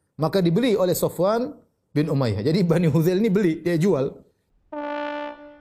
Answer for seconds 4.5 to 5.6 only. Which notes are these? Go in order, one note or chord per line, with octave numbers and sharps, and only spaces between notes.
D4